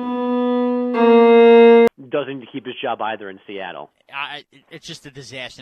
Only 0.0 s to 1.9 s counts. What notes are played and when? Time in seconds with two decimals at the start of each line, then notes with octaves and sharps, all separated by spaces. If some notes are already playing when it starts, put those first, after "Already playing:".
Already playing: B3
0.94 A#3